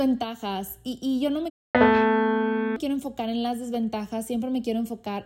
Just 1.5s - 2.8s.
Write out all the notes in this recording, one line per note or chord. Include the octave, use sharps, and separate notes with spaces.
B3
A3